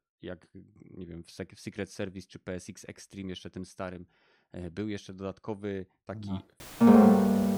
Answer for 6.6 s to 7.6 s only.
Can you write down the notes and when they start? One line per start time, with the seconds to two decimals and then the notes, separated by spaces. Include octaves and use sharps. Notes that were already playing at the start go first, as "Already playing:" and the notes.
6.80 A#2
6.87 G#2
6.94 A2
7.00 G2